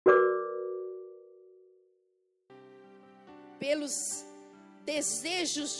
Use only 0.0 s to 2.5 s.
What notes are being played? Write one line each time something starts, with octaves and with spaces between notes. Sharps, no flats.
F#4 A#4 B4 D5 D6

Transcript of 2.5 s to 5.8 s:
pelos desejos